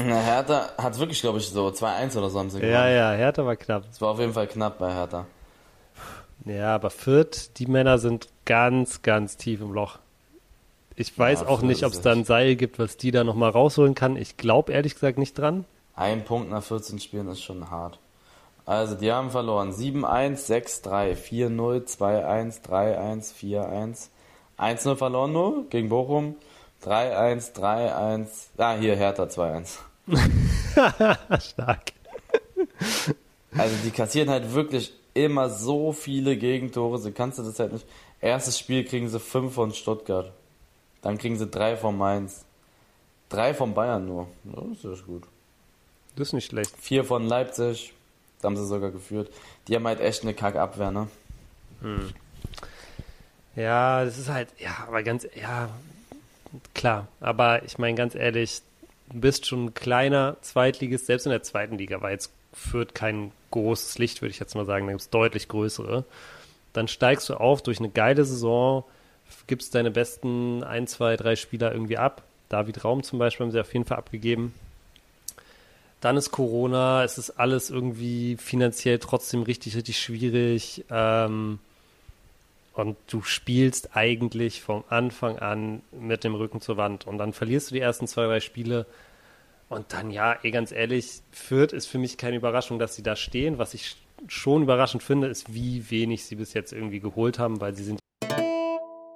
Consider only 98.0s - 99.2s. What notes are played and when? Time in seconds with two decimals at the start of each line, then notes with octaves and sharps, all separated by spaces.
98.22 A3
98.30 D3
98.38 E4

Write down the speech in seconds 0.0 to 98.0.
Na, Hertha hat wirklich glaube ich so 2-1 oder so haben sie gewonnen. Ja, ja, Hertha war knapp. Es war auf jeden Fall knapp bei Hertha. Ja, aber Fürth, die Männer sind ganz, ganz tief im Loch. Ich weiß Ja, auch nicht, ob es da ein Seil gibt, was die da nochmal rausholen kann. Ich glaube ehrlich gesagt nicht dran. Ein Punkt nach 14 Spielen ist schon hart. Also, die haben verloren. 7-1, 6-3, 4-0, 2-1, 3-1, 4-1. 1-0 verloren nur gegen Bochum. 3-1, 3-1. Ah, hier Hertha 2-1. Stark. Also, die kassieren halt wirklich immer so viele Gegentore. So kannst du das halt nicht. Erstes Spiel kriegen sie 5 von Stuttgart. Dann kriegen sie 3 von Mainz. 3 von Bayern nur. Das ist gut. Das ist nicht schlecht. Vier von Leipzig. Da haben sie sogar geführt. Die haben halt echt eine Kackabwehr, ne? Ja, das ist halt, ja, aber ganz, ja, klar. Aber ich meine ganz ehrlich, du bist schon ein kleiner Zweitligist, selbst in der zweiten Liga war jetzt Fürth kein großes Licht, würde ich jetzt mal sagen. Da gibt es deutlich größere. Dann steigst du auf durch eine geile Saison, gibst deine besten ein, zwei, drei Spieler irgendwie ab. David Raum zum Beispiel haben sie auf jeden Fall abgegeben. Dann ist Corona, es ist alles irgendwie finanziell trotzdem richtig, richtig schwierig. Ähm, und du spielst eigentlich vom Anfang an mit dem Rücken zur Wand und dann verlierst du die ersten zwei, drei Spiele und dann, ja, eh ganz ehrlich, Fürth ist für mich keine Überraschung, dass sie da stehen. Was ich schon überraschend finde, ist, wie wenig sie bis jetzt irgendwie geholt haben, weil sie sind